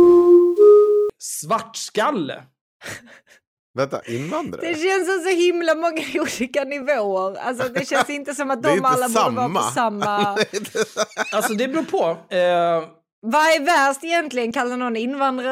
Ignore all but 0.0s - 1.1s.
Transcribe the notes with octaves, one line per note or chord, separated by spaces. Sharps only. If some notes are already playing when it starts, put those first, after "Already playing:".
Already playing: F4
G#4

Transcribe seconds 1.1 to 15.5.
svartskalle. Vänta, invandrare? Det känns som så himla många olika nivåer. Alltså det känns inte som att de alla borde vara på samma. samma... Alltså det beror på. Eh, Vad är värst egentligen? Kallar någon invandrare